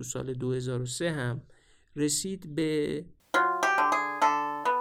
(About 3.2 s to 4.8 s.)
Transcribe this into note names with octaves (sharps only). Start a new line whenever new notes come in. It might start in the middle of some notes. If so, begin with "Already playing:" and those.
F#3 F4
G4
D3
G#4
D3 A4
B3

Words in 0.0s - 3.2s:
سال 2003 هم رسید به